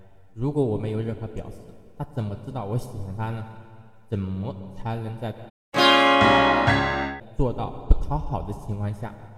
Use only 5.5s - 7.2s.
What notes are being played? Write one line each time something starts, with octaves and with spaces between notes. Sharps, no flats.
A#2 G#3 C#4 F4
B1 G3 B6
C#2 G#6 B6